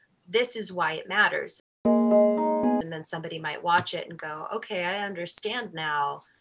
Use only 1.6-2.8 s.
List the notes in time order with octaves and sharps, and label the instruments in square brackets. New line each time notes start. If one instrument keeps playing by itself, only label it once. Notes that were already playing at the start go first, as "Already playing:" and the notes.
[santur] G#3 [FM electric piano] A#3
[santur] G#3
D#4
[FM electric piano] B3 [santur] G#4